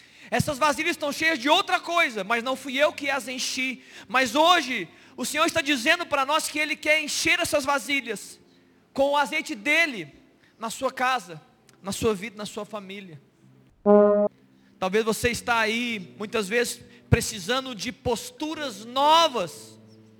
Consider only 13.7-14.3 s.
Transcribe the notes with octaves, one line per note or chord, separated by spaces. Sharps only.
G#3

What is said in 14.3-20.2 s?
Talvez você está aí muitas vezes precisando de posturas novas